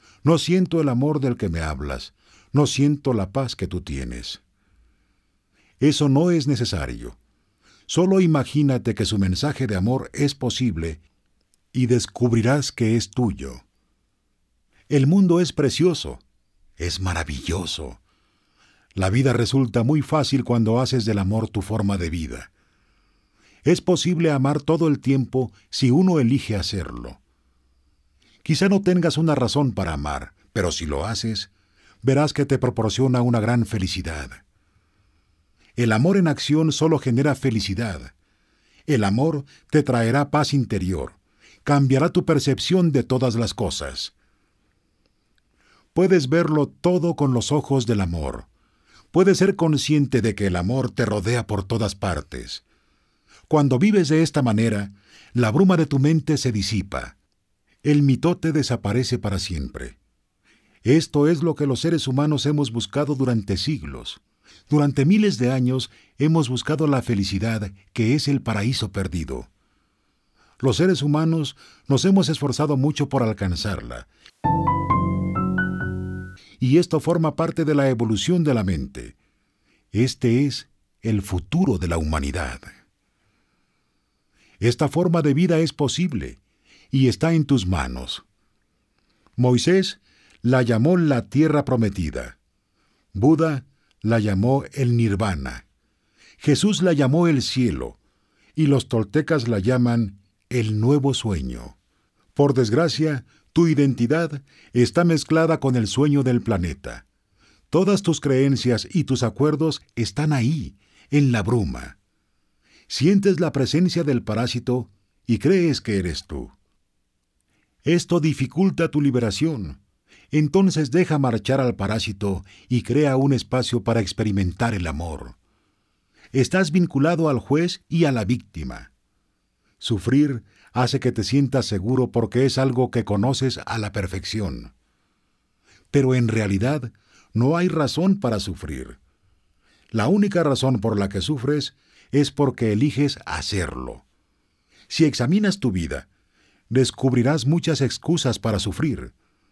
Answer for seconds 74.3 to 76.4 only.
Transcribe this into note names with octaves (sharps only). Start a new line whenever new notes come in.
F#1 F#2 E3 A5
B5
F#1 F#2 E3 C6
F#1 F#2 F#3 E6
F#6
F#1 F#2 F#3 F#6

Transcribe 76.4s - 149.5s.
y esto forma parte de la evolución de la mente. Este es el futuro de la humanidad. Esta forma de vida es posible y está en tus manos. Moisés la llamó la tierra prometida. Buda la llamó el nirvana. Jesús la llamó el cielo y los toltecas la llaman el nuevo sueño. Por desgracia, tu identidad está mezclada con el sueño del planeta. Todas tus creencias y tus acuerdos están ahí, en la bruma. Sientes la presencia del parásito y crees que eres tú. Esto dificulta tu liberación. Entonces deja marchar al parásito y crea un espacio para experimentar el amor. Estás vinculado al juez y a la víctima. Sufrir hace que te sientas seguro porque es algo que conoces a la perfección. Pero en realidad no hay razón para sufrir. La única razón por la que sufres es porque eliges hacerlo. Si examinas tu vida, descubrirás muchas excusas para sufrir,